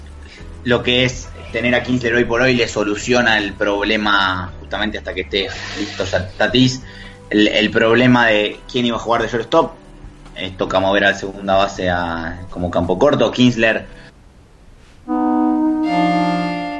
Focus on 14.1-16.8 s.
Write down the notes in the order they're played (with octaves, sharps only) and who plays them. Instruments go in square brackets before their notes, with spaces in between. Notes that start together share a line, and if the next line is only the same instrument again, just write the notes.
[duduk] B3 [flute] D#4
[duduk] F3 [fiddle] D4 F5